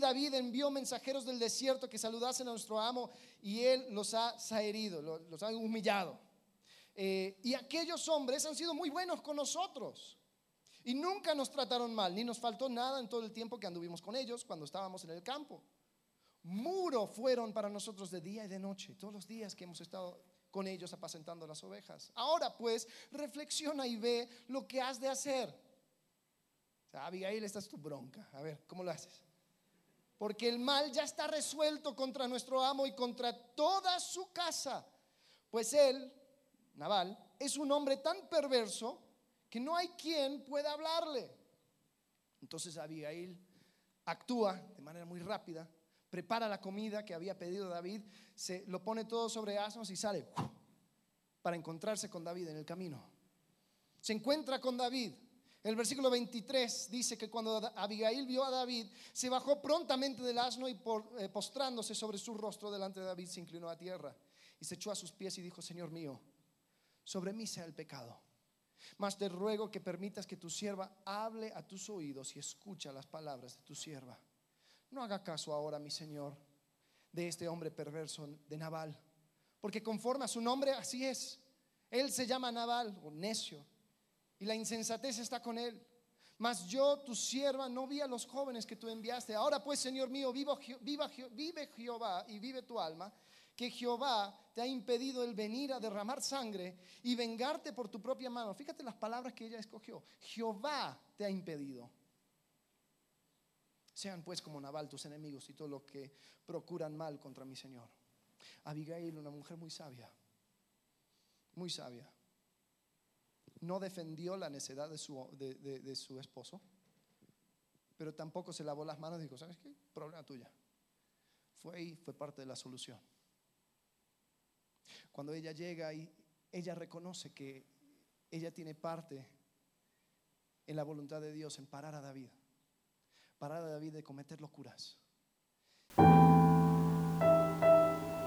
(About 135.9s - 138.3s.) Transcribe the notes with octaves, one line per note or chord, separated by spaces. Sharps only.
E2 E3 A3 C4 G5
E5
E5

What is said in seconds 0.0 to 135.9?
David envió mensajeros del desierto que saludasen a nuestro amo y él los ha herido, los ha humillado. Eh, y aquellos hombres han sido muy buenos con nosotros y nunca nos trataron mal, ni nos faltó nada en todo el tiempo que anduvimos con ellos cuando estábamos en el campo. Muro fueron para nosotros de día y de noche, todos los días que hemos estado con ellos apacentando las ovejas. Ahora pues, reflexiona y ve lo que has de hacer o sea, Abigail, esta es tu bronca. A ver, ¿cómo lo haces? Porque el mal ya está resuelto contra nuestro amo y contra toda su casa. Pues él, Naval, es un hombre tan perverso que no hay quien pueda hablarle. Entonces Abigail actúa de manera muy rápida, prepara la comida que había pedido David, se lo pone todo sobre asnos y sale para encontrarse con David en el camino. Se encuentra con David el versículo 23 dice que cuando Abigail vio a David, se bajó prontamente del asno y eh, postrándose sobre su rostro delante de David se inclinó a tierra y se echó a sus pies y dijo, Señor mío, sobre mí sea el pecado. Mas te ruego que permitas que tu sierva hable a tus oídos y escucha las palabras de tu sierva. No haga caso ahora, mi Señor, de este hombre perverso de Nabal, porque conforme a su nombre así es. Él se llama Nabal o necio y la insensatez está con él. Mas yo, tu sierva, no vi a los jóvenes que tú enviaste. Ahora pues, Señor mío, viva, vive Jehová y vive tu alma, que Jehová te ha impedido el venir a derramar sangre y vengarte por tu propia mano. Fíjate las palabras que ella escogió. Jehová te ha impedido. Sean pues como Naval tus enemigos y todo lo que procuran mal contra mi Señor. Abigail, una mujer muy sabia, muy sabia no defendió la necedad de su, esposo, pero tampoco se lavó las manos y dijo, ¿sabes qué? Problema tuya. Fue ahí, fue parte de la solución. Cuando ella llega y ella reconoce que ella tiene parte en la voluntad de Dios en parar a David, parar a David de cometer locuras.